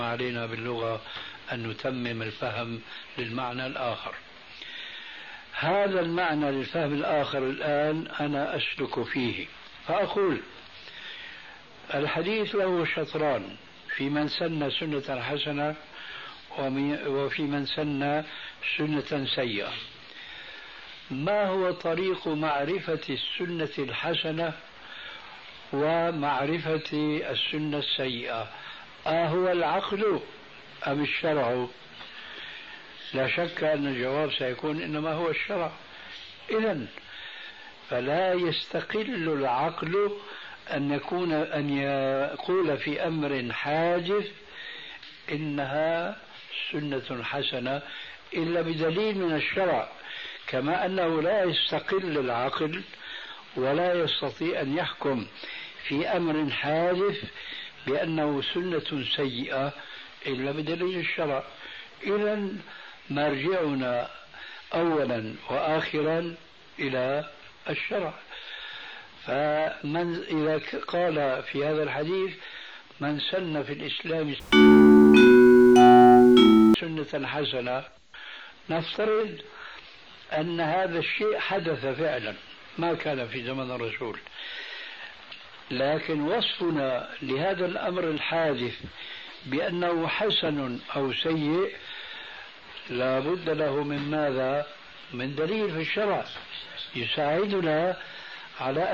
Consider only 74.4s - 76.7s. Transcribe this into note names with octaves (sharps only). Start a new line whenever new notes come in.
A3 D4 F#4
B3 F#4
B3 F#4 F#5
A3 E4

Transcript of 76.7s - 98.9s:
سنة حسنة نفترض أن هذا الشيء حدث فعلا ما كان في زمن الرسول. لكن وصفنا لهذا الأمر الحادث بأنه حسن أو سيء لا بد له من ماذا؟ من دليل في الشرع يساعدنا على